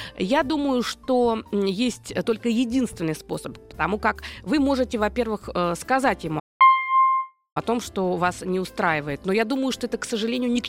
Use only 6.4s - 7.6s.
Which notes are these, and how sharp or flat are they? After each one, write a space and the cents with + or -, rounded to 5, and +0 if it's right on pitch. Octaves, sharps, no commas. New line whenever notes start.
C6 +15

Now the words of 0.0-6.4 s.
Я думаю, что есть только единственный способ, потому как вы можете, во-первых, э, сказать ему